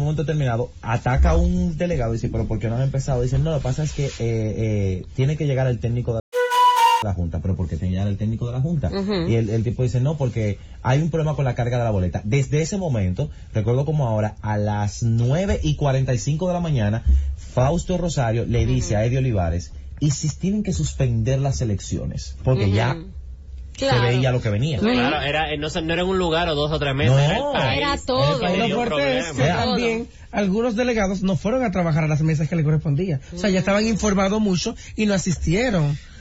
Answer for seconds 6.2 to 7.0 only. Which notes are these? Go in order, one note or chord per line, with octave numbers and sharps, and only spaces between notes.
B4
B5
A#5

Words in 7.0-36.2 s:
la Junta, pero porque señala el técnico de la Junta. Y el, tipo dice, no, porque hay un problema con la carga de la boleta. Desde ese momento, recuerdo como ahora, a las 9 y 45 de la mañana, Fausto Rosario le dice a Eddie Olivares, y si tienen que suspender las elecciones, porque ya se veía lo que venía. Claro, era, no, no, era un lugar o dos o tres meses. No, era, todo. Lo fuerte es que también algunos delegados no fueron a trabajar a las mesas que le correspondía. O sea, ya estaban informados mucho y no asistieron.